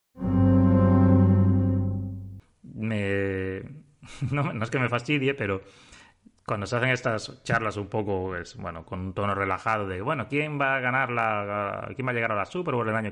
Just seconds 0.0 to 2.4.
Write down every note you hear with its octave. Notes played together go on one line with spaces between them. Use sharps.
G1 G2 F#3 C4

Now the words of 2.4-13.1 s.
Me... No, no es que me fastidie, pero cuando se hacen estas charlas un poco, es, bueno, con un tono relajado de, bueno, ¿quién va a ganar la, quién va a llegar a la Super Bowl el año